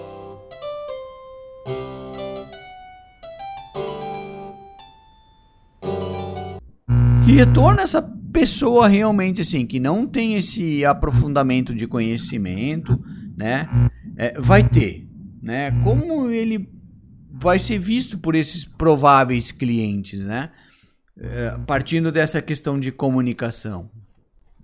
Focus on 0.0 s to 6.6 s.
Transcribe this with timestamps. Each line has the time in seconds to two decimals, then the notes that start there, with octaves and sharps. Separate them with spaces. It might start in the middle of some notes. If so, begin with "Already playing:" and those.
Already playing: G2 E3 G3 C5
0.51 E5
0.62 D5
0.88 C5
1.66 C2 C3 G3
2.14 E5
2.18 D5
2.36 E5
2.53 F#5
3.23 E5
3.39 G5
3.57 A5
3.75 D2 D3 G3 C6
3.88 B5
4.01 G5
4.14 G5
4.79 A5
5.83 F#2 D3 G3
6.01 B5
6.13 G5
6.19 A5
6.36 F#5